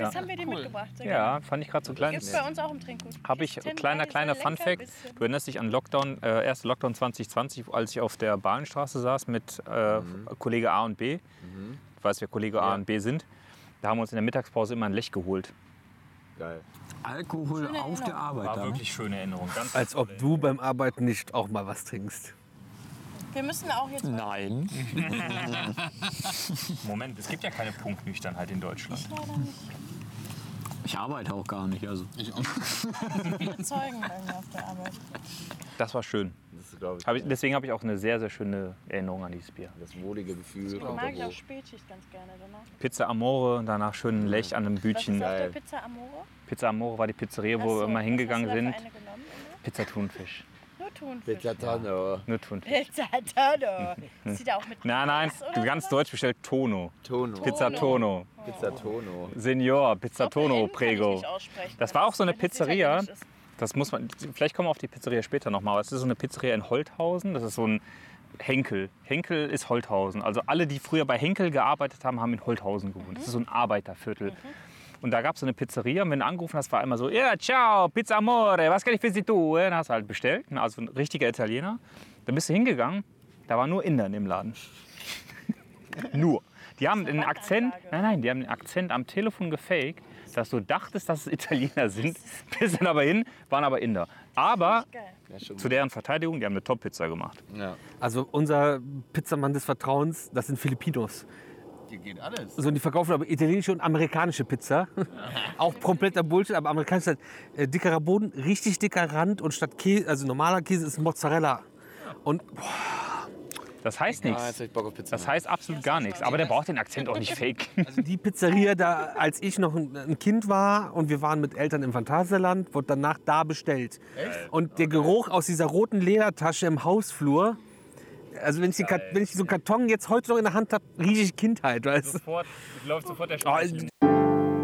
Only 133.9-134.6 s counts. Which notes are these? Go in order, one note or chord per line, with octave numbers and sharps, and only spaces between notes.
G2 D3 F3 A3 G4 G5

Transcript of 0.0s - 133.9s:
Das Ja. haben wir dir mitgebracht. Sehr ja, fand ich gerade so klein. Gibt es bei uns auch im Trinkgut. Habe ich, kleiner, kleiner Fun Fact. Du erinnerst dich an Lockdown, äh, erste Lockdown 2020, als ich auf der Bahnstraße saß mit äh, Kollege A und B. Du weißt, wer Kollege A und B sind. Da haben wir uns in der Mittagspause immer ein Lech geholt. Geil. Alkohol auf der Arbeit. War da, ne? wirklich schöne Erinnerung. Ganz Als ob du beim Arbeiten nicht auch mal was trinkst. Wir müssen auch jetzt Nein. Moment, es gibt ja keine Punktnüchternheit in Deutschland. Ich arbeite auch gar nicht. Also. überzeugen bei mir auf der Arbeit. Das war schön. Das ist, glaube ich, Hab ich, deswegen habe ich auch eine sehr, sehr schöne Erinnerung an dieses Bier. das wohlige Gefühl. Ich mag ich auch. Spätschicht ganz gerne danach. Pizza Amore und danach schön ein Lech an einem Was Bütchen. ist auf der Geil. Pizza Amore? Pizza Amore war die Pizzeria, wo so, wir immer was hingegangen hast du da sind. eine genommen? Pizza Thunfisch. Thunfisch. Pizza Tanne. Nur Thunfisch. Pizza Tono. Ist die da auch mit Nein, nein, ganz deutsch bestellt Tono. Tono. Pizza Tono. Pizza Tono. Senior, Pizza Doppel-N Tono kann ich Prego. nicht aussprechen, Das war auch so eine Pizzeria. Das muss man, vielleicht kommen wir auf die Pizzeria später nochmal. Das ist so eine Pizzeria in Holthausen. Das ist so ein Henkel. Henkel ist Holthausen. Also alle, die früher bei Henkel gearbeitet haben, haben in Holthausen gewohnt. Das ist so ein Arbeiterviertel. Und da gab es so eine Pizzeria. Und wenn du angerufen hast, war immer so, ja, ciao, Pizza Amore, was kann ich für Sie tun? Dann hast du halt bestellt. Also ein richtiger Italiener. Dann bist du hingegangen. Da war nur Inder in dem Laden. nur. Die haben den Akzent, nein, nein, die haben den Akzent am Telefon gefaked, dass du dachtest, dass es Italiener sind. Bis dann aber hin, waren aber Inder. Aber zu deren Verteidigung, die haben eine Top-Pizza gemacht. Ja. Also unser Pizzamann des Vertrauens, das sind Filipinos. Hier geht alles. So, die verkaufen aber italienische und amerikanische Pizza. auch kompletter Bullshit, aber amerikanisch ist halt äh, dickerer Boden, richtig dicker Rand und statt Käse, also normaler Käse ist Mozzarella. Und Das heißt Ah, nichts. jetzt hab ich Bock auf Pizza. Das heißt absolut gar nichts. Aber der braucht den Akzent auch nicht fake. also die Pizzeria, da, als ich noch ein, Kind war und wir waren mit Eltern im Phantasialand, wurde danach da bestellt. Und der Geruch aus dieser roten Ledertasche im Hausflur, also wenn ich, Kat- wenn ich so einen Karton jetzt heute noch in der Hand habe, rieche ich Kindheit. Weißt? du? Sofort, läuft sofort der Oh, den Mund.